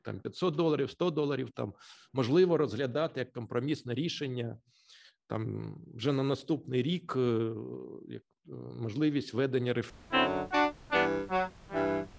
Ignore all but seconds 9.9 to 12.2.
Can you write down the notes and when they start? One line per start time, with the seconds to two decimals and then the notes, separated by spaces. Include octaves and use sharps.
10.11 F#2 D3 F#3 C4 E4
10.52 D4 F#4
10.91 G2 E3 B3 D4
11.31 F#3
11.70 G2 E3 G3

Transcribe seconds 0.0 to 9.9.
там 500 доларів, 100 доларів, там можливо розглядати як компромісне рішення там вже на наступний рік е, як е, можливість ведення